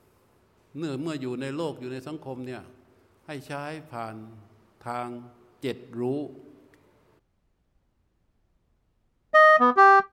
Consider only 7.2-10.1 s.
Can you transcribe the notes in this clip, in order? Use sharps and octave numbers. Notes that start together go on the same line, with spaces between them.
D#5
B3
G4